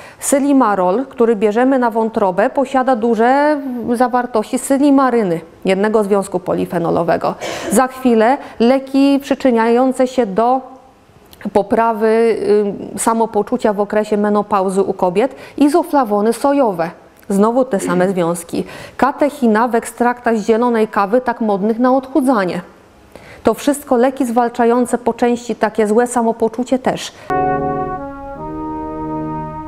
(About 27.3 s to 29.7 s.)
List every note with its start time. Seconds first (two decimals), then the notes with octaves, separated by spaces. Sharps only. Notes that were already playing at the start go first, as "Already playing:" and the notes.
Already playing: D#2 C#3 F#4
27.59 F#4
27.98 C#4
28.37 D#2 D#3 D#4